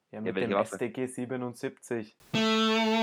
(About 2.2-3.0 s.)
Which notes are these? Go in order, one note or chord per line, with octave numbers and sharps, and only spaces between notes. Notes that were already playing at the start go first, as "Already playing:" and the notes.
A3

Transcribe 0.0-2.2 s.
Ja, mit welche dem Waffe? SDG 77.